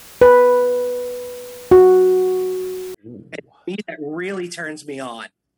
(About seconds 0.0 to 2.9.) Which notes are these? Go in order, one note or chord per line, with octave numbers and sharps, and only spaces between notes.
B4
F#4